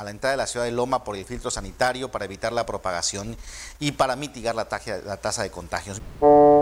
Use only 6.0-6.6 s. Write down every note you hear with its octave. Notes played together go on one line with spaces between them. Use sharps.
D3